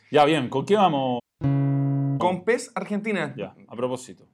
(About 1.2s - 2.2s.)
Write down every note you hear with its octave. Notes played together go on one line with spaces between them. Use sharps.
C#3 E3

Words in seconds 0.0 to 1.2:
Ya, bien, ¿con qué vamos?